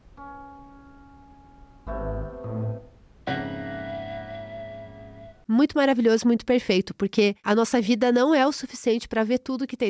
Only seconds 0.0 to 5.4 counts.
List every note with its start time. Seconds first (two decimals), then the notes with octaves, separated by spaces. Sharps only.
0.17 C#4
1.87 G#1 C3 A3 B3
2.44 A2 D#5
3.27 F2 G#2 C#3 A#3 E5 F#5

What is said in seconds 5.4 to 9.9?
muito maravilhoso, muito perfeito, porque a nossa vida não é o suficiente para ver tudo que tem